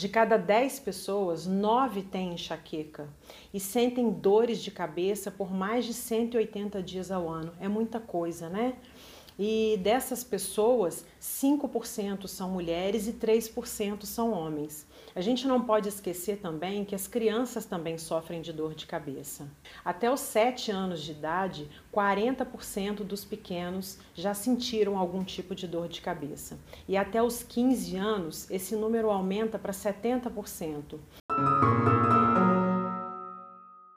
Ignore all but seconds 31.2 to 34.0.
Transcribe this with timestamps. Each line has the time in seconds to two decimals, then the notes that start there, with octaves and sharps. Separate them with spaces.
31.30 E6
31.38 C#3
31.46 D#6
31.62 A#2 C#6
31.86 A#2 E6
32.03 D#6
32.11 A#3 E6
32.35 F#3 D#6